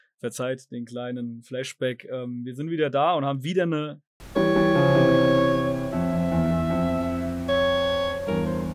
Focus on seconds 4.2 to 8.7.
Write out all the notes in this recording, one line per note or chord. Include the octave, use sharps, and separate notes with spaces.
E3 G3 C#5
E3 G3
C#3 F3
C3 E3
F2 E5
F2
E2
E2
F2
C#5
E2 G2 A#4
C5